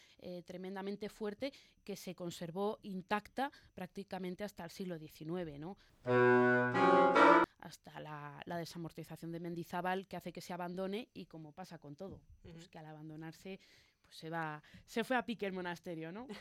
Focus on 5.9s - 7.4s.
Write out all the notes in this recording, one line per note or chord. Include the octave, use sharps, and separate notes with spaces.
B2
C3 F3 F#3 C#4
F3 A#3 D4 E4 A#4